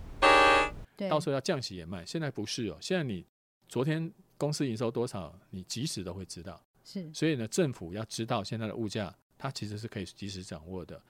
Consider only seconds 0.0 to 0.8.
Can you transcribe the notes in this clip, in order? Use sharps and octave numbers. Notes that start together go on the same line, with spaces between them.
D4 D#4 G4 G#4 A#4 C#5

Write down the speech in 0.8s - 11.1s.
到时候要降息也慢。现在不是哦，现在你昨天。公司营收多少，你及时都会知道。是，所以呢，政府要知道现在的物价，它其实是可以及时掌握的。